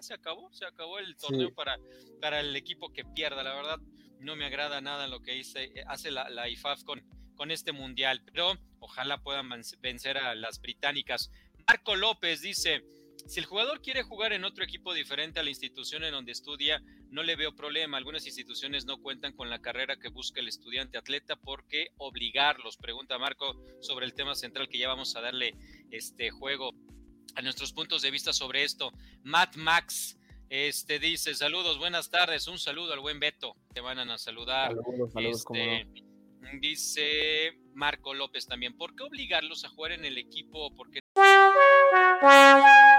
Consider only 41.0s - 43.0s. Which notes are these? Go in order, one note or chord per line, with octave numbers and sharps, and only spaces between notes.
G4
C#5
F#4
C#4
G#5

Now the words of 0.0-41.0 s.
se acabó, se acabó el torneo para, para el equipo que pierda. La verdad, no me agrada nada lo que hice, hace la, la IFAF con, con este mundial, pero ojalá puedan vencer a las británicas. Marco López dice, si el jugador quiere jugar en otro equipo diferente a la institución en donde estudia, no le veo problema. Algunas instituciones no cuentan con la carrera que busca el estudiante atleta porque obligarlos. Pregunta Marco sobre el tema central que ya vamos a darle este juego a nuestros puntos de vista sobre esto. Matt Max este dice, saludos, buenas tardes, un saludo al buen Beto, te van a saludar. Saludos, saludos, este, Dice Marco López también, ¿por qué obligarlos a jugar en el equipo o por qué